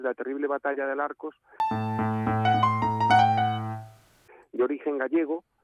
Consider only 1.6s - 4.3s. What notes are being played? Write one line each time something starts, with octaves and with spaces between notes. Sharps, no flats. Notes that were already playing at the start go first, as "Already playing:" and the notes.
Already playing: A5
A2
A2
A2
F#5
A2
C6
A2 A#5
A#5
A2 F#5
G5
F#5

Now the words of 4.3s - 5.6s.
de origen gallego,